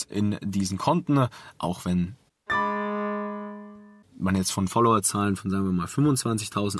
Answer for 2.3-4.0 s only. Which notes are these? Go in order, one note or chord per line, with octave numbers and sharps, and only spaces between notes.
G#3 B5 D6 A6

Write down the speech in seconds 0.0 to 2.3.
in diesen Konten, auch wenn